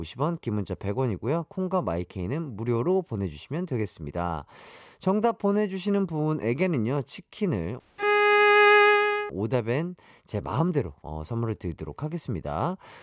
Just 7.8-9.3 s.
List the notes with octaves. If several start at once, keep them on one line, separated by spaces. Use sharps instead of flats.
G#4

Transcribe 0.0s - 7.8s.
50원, 긴 문자 100원이고요. 콩과 마이케이는 무료로 보내주시면 되겠습니다. 정답 보내주시는 분에게는요, 치킨을